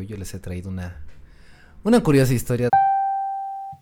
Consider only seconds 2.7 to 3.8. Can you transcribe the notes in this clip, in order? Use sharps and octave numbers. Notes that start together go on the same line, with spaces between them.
G5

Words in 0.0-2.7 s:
hoy yo les he traído una, una curiosa historia